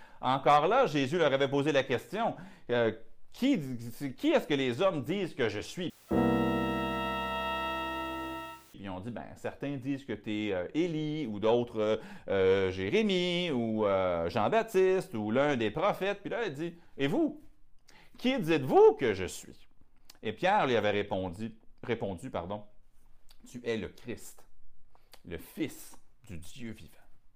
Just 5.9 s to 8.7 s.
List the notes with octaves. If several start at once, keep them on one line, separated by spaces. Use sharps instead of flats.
C2 A#3 B3 E5 A#5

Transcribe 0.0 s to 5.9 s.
encore là, Jésus leur avait posé la question, euh, qui, est-ce que les hommes disent que je suis?